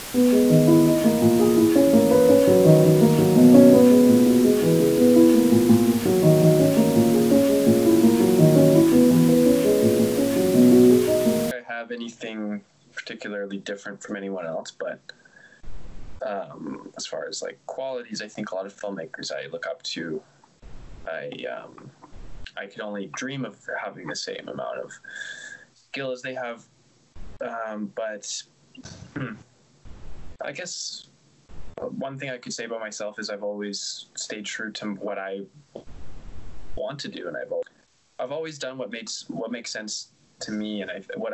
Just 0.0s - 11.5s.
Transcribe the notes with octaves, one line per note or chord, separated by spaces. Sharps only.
B3
G#3
D#3
E4
D#4
A#3
A#2
G#4
E4
C#4
A#3
B4
C#4
F#3
D#3
D#3
A#3
F#3
B2
C#4
B3
G#3
A#2
F#4
G#3
E3
C#3
B3
E4
A#3
A#2
A#2
A#3
F#3
D#3
D#3
C#4
A#3
A#2
G#4
C#4
G#3
A#2
E4
A#3
F#3
D#3
C#4
E4
B3
E3
B4
C#4
G#3
A#2
A#2
C#4
F#3
B2
F#4
G#4
D#4
A#3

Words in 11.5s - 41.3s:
I have anything particularly different from anyone else, but um, as far as like qualities, I think a lot of filmmakers I look up to, I um, I could only dream of having the same amount of skill as they have. Um, but hmm, I guess one thing I could say about myself is I've always stayed true to what I want to do, and I've always, I've always done what makes what makes sense to me, and I've, what